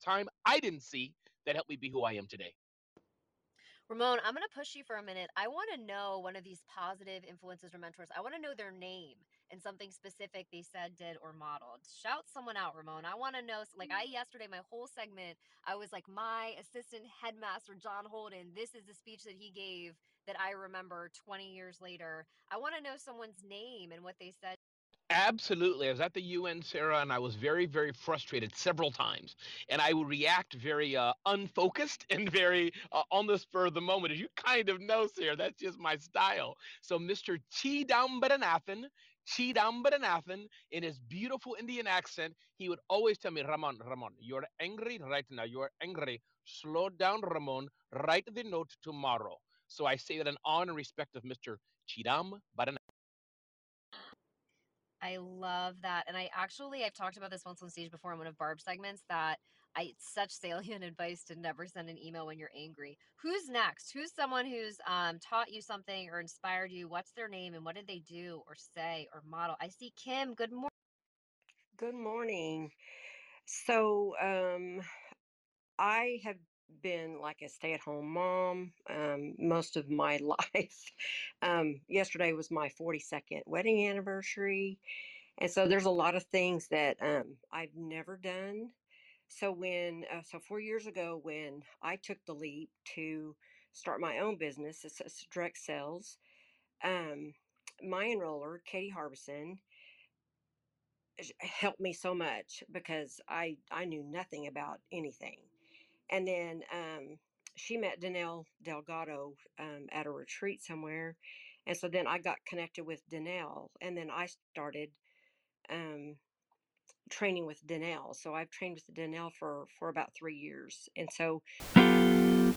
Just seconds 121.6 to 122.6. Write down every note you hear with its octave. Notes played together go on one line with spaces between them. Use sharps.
F#3 B3 F4 G4 A4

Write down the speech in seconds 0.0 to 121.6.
the time I didn't see that helped me be who I am today. Ramon, I'm going to push you for a minute. I want to know one of these positive influences or mentors. I want to know their name and something specific they said, did, or modeled. Shout someone out, Ramon. I want to know. Like I yesterday, my whole segment, I was like, my assistant headmaster, John Holden. This is the speech that he gave that I remember 20 years later. I want to know someone's name and what they said. Absolutely. I was at the UN, Sarah, and I was very, very frustrated several times. And I would react very uh, unfocused and very uh, on the spur of the moment. As you kind of know, Sarah, that's just my style. So Mr. T. Chidambaranathan, Chidambaranathan, in his beautiful Indian accent, he would always tell me, Ramon, Ramon, you're angry right now. You're angry. Slow down, Ramon. Write the note tomorrow. So I say that in honor and respect of Mr. Chidam Baranathan. I love that. And I actually, I've talked about this once on stage before in one of Barb's segments that I, it's such salient advice to never send an email when you're angry. Who's next? Who's someone who's um, taught you something or inspired you? What's their name and what did they do or say or model? I see Kim. Good morning. Good morning. So, um, I have been like a stay at home mom um, most of my life. Um, yesterday was my 42nd wedding anniversary. And so there's a lot of things that um, I've never done. So, when, uh, so four years ago, when I took the leap to start my own business, it's, it's direct sales, um, my enroller, Katie Harbison, helped me so much because I, I knew nothing about anything and then um, she met Danelle Delgado um, at a retreat somewhere. And so then I got connected with Danelle, and then I started um, training with Danelle. So I've trained with Danelle for for about three years, and so